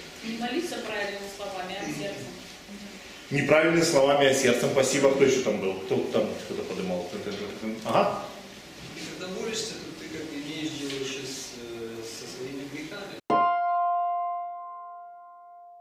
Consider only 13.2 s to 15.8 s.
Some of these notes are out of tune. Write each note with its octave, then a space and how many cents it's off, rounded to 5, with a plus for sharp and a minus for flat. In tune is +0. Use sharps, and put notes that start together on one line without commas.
F5 +5 C6 +0